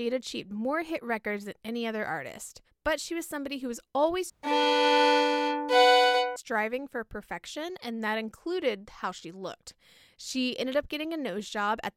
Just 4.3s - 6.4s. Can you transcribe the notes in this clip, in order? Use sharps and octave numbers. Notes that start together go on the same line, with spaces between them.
D4 B4
B4 F#5